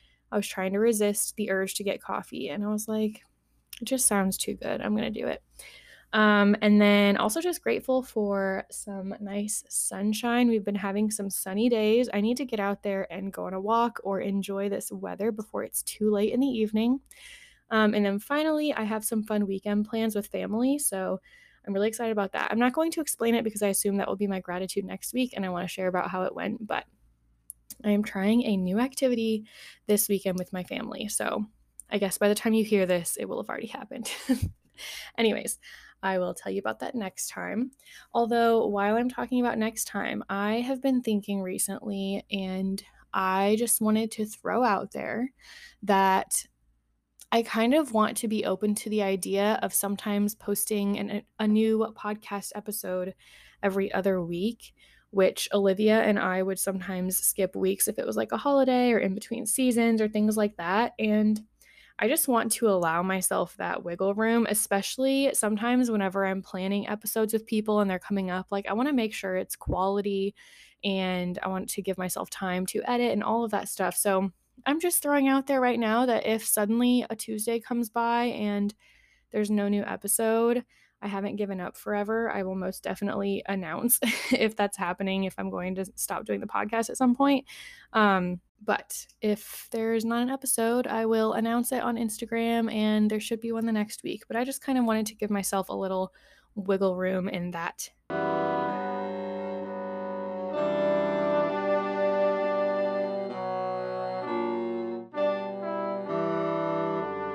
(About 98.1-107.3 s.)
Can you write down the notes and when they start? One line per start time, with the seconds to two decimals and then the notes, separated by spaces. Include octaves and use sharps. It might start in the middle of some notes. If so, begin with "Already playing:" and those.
Already playing: F#2 E3 G3 B3
98.67 G2 F#3
99.59 G2 F#3 B3
100.52 F#2 E3 G3 D4
101.44 B2 G3
102.37 B2 G3
103.29 B2 F#3
104.21 A#2 F#3 D4
105.13 B2 G3 D4
105.60 E4
106.06 G2 E3 G3 D4
106.98 F#2 D3 G3